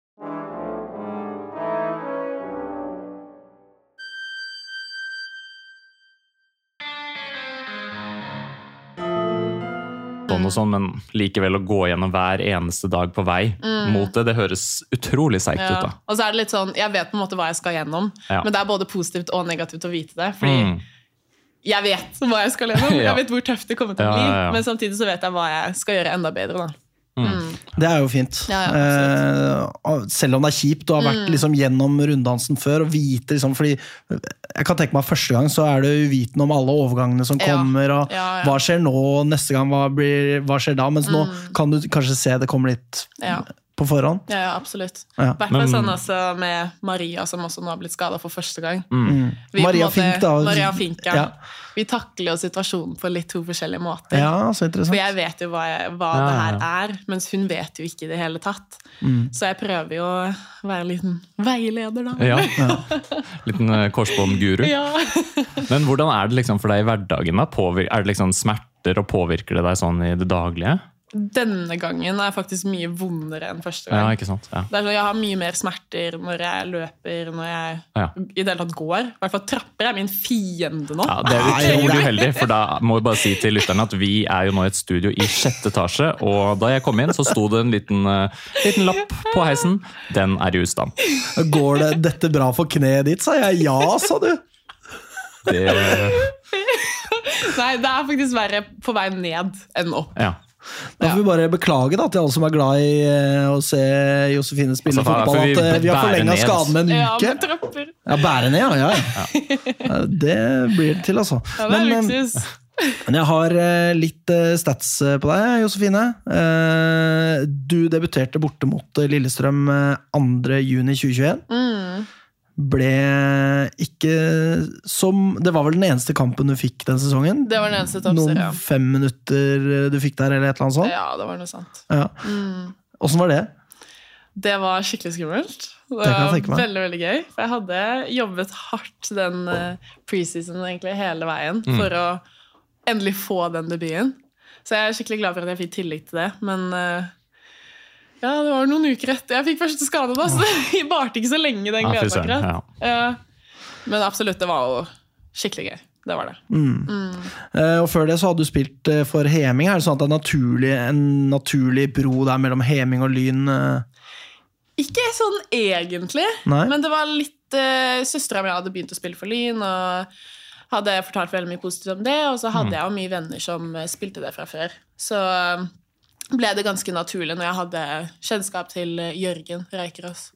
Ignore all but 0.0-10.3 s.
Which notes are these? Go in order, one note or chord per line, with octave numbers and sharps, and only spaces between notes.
E3 G3 G#3 D4
B1 A2 F3 A3
G#2 D3 G3 G#3
E3 A3 D#4 E4
C#4 B4
B1 G2 F#3 D4 G4
G6
D4
C#4
C4
G#3
G#2
C#2
F3 E5 D#6
A#2 A3
B3 F5